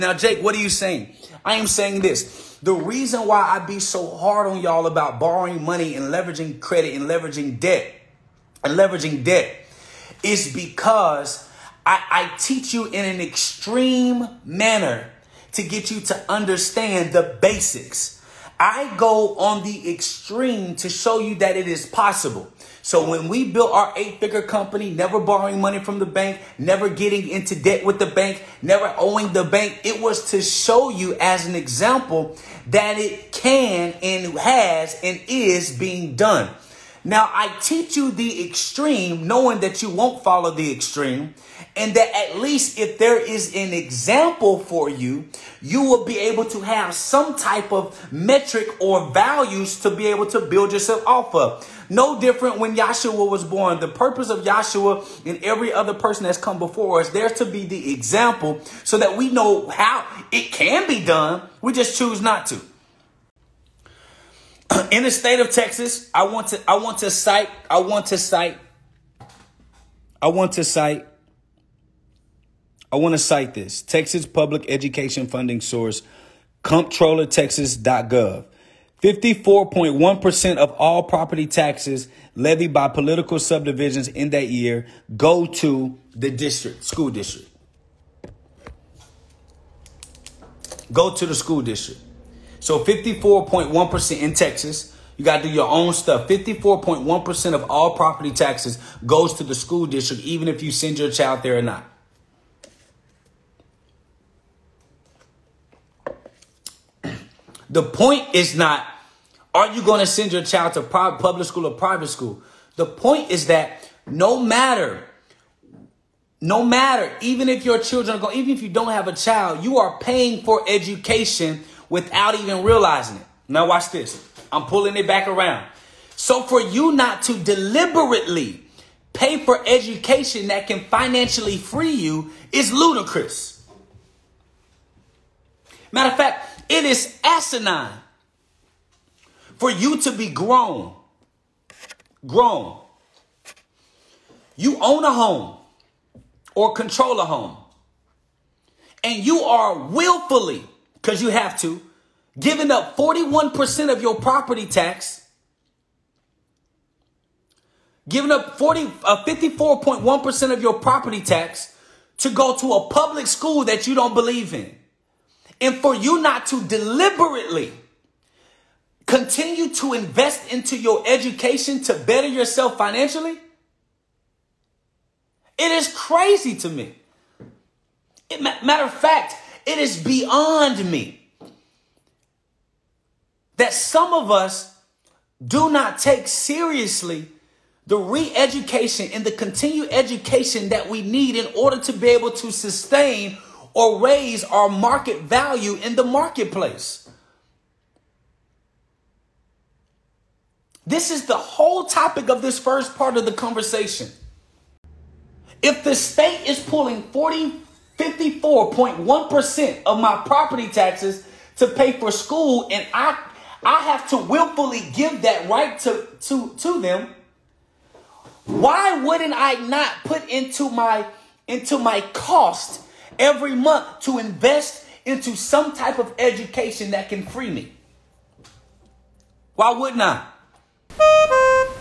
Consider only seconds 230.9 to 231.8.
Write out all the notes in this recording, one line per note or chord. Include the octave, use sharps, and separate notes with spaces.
D#5
C5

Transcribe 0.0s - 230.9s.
Now, Jake, what are you saying? I am saying this. The reason why I be so hard on y'all about borrowing money and leveraging credit and leveraging debt and leveraging debt is because I, I teach you in an extreme manner to get you to understand the basics. I go on the extreme to show you that it is possible. So when we built our eight figure company, never borrowing money from the bank, never getting into debt with the bank, never owing the bank, it was to show you as an example that it can and has and is being done. Now, I teach you the extreme, knowing that you won't follow the extreme, and that at least if there is an example for you, you will be able to have some type of metric or values to be able to build yourself off of. No different when Yahshua was born. The purpose of Yahshua and every other person that's come before us, there to be the example so that we know how it can be done. We just choose not to. in the state of Texas, I want to I want to cite I want to cite I want to cite I want to cite this Texas Public Education Funding Source comptrollertexas.gov. 54.1% of all property taxes levied by political subdivisions in that year go to the district, school district. Go to the school district. So 54.1% in Texas. You got to do your own stuff. 54.1% of all property taxes goes to the school district, even if you send your child there or not. The point is not, are you going to send your child to public school or private school? The point is that no matter, no matter, even if your children are going, even if you don't have a child, you are paying for education without even realizing it. Now watch this. I'm pulling it back around. So for you not to deliberately pay for education that can financially free you is ludicrous. Matter of fact, it is asinine for you to be grown. Grown. You own a home or control a home. And you are willfully because you have to, giving up 41% of your property tax giving up 40, uh, 54.1% of your property tax to go to a public school that you don't believe in. And for you not to deliberately continue to invest into your education to better yourself financially, it is crazy to me. It, matter of fact, it is beyond me that some of us do not take seriously the re-education and the continued education that we need in order to be able to sustain or raise our market value in the marketplace. This is the whole topic of this first part of the conversation. If the state is pulling 40, 54.1% of my property taxes to pay for school and I I have to willfully give that right to, to, to them, why wouldn't I not put into my into my cost every month to invest into some type of education that can free me? Why wouldn't I?